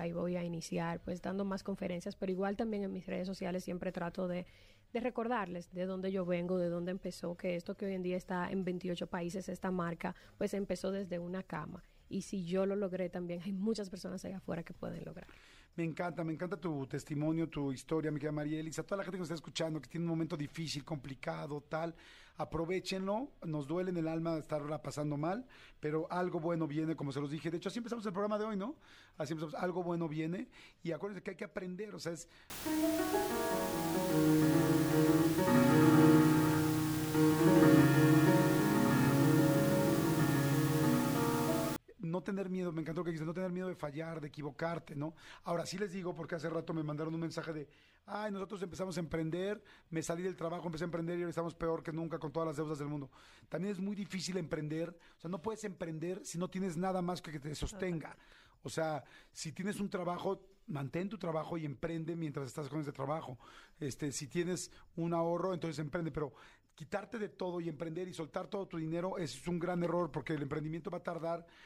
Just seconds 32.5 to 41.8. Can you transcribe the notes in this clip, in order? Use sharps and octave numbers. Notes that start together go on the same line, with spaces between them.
D#4
E4
F#4
G#4
A#3
F#3
E3
F#3
D#3
D#3
C#3
E3
D#3
D#3
E3
F#3
B2
C#3
D#3
E3
D#3
D#3
D#3
E3
F#3
D#3
C#3
C#3
D#3
E3
F#3
G#3
B2
B2
C#3
C#3
E3
D#3
F#3
G#3
F#3
E3
D#3
C#3
C#3
D#3
D#3
B2
C#3
A#3
E4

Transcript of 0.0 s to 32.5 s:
ahí voy a iniciar pues dando más conferencias, pero igual también en mis redes sociales siempre trato de, de recordarles de dónde yo vengo, de dónde empezó, que esto que hoy en día está en 28 países, esta marca, pues empezó desde una cama. Y si yo lo logré también, hay muchas personas allá afuera que pueden lograr. Me encanta, me encanta tu testimonio, tu historia, mi querida María Elisa. Toda la gente que nos está escuchando, que tiene un momento difícil, complicado, tal, aprovechenlo. Nos duele en el alma estarla pasando mal, pero algo bueno viene, como se los dije. De hecho, así empezamos el programa de hoy, ¿no? Así empezamos, algo bueno viene. Y acuérdense que hay que aprender, o sea, es